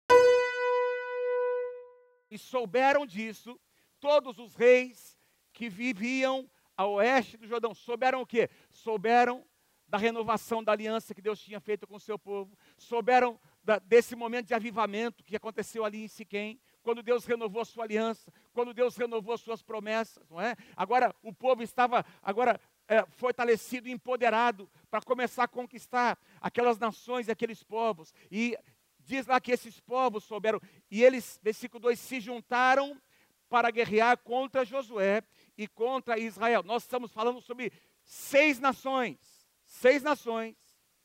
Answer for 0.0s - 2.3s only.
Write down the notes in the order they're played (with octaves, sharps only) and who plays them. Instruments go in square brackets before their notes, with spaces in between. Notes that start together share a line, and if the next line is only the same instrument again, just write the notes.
[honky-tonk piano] B4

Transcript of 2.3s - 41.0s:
E souberam disso todos os reis que viviam a oeste do Jordão. Souberam o quê? Souberam da renovação da aliança que Deus tinha feito com o seu povo. Souberam da, desse momento de avivamento que aconteceu ali em Siquém, quando Deus renovou a sua aliança, quando Deus renovou suas promessas, não é? Agora o povo estava agora é, fortalecido, empoderado para começar a conquistar aquelas nações e aqueles povos. E diz lá que esses povos souberam, e eles, versículo 2, se juntaram para guerrear contra Josué e contra Israel. Nós estamos falando sobre seis nações, seis nações